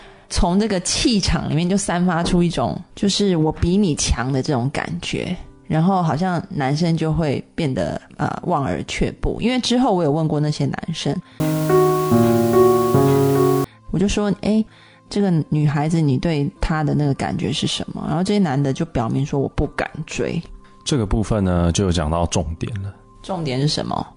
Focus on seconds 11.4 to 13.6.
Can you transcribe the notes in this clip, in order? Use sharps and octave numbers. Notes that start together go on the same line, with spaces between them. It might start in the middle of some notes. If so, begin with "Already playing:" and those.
Already playing: D#3 C4
F#4
A#2
F#4
C#3
F#4